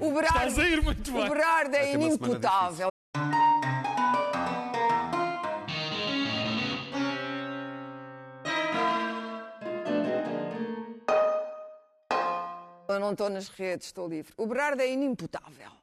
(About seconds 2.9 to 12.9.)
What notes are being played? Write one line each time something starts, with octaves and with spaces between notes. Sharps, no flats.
D3
A#5
C3
G#5
B3
D5
F2
B3
A#3
E2
F4
G#2
D#3
G#3 D#4
C#4
A2 D#4
A2
C#3 B3
C3 C#4
D#4 E4 D#5
A3 E4
G#3 F4
F3 A3 B3 D4 E5
G#3 C4 D#4 F#4 G#4
D3 F3 G#3 A#3
A3 A#3
D#5
F3